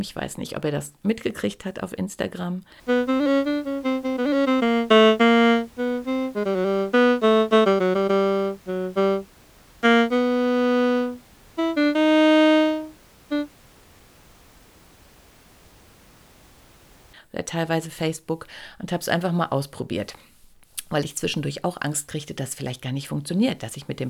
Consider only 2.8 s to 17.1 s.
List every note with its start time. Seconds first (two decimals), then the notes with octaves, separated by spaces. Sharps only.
2.88 B3
3.08 C4
3.20 D4
3.27 C#4
3.46 D4
3.65 C#4
3.84 C4
4.04 C4
4.18 B3
4.26 D4
4.33 C#4
4.47 C4
4.62 A#3
4.91 A3
5.20 A#3
5.78 B3
6.07 C4
6.36 G#3
6.45 G3
6.55 F#3
6.65 G3
6.94 B3
7.22 A3
7.52 A3
7.66 G3
7.80 F#3
7.95 G3
8.09 G3
8.68 F#3
8.96 G3
9.83 A#3
10.12 B3
11.58 E4
11.77 D4
11.95 D#4
13.31 D4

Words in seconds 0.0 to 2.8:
Ich weiß nicht, ob er das mitgekriegt hat auf Instagram